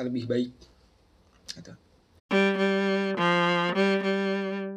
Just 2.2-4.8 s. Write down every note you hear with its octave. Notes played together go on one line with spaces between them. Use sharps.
G3
G3
F3
G3
G3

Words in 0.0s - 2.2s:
lebih baik. Gitu.